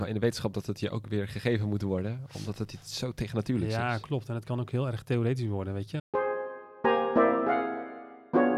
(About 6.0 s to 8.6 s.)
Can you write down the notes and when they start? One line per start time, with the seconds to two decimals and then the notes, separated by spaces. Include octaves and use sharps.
6.14 G#4 C5
6.84 A#3 G4 C5 G#5 A#5
7.15 A#3 C4 E4 C5 D5 E5
7.47 G#4 F5 F#5
8.33 B3 D4 F4 F#4 G#4 C#5